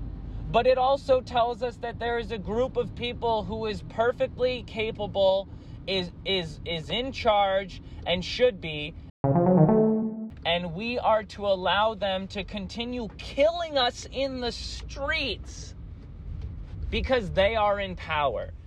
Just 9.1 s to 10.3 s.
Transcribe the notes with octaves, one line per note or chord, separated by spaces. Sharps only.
C#3
F3
F#3
D#3
A3